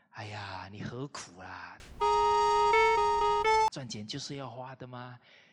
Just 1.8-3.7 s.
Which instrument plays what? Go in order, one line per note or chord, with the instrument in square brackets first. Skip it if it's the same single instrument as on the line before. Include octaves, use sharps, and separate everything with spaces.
[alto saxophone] G#4 [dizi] A#5
[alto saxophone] A4
G#4
G#4
[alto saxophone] A4 [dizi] A5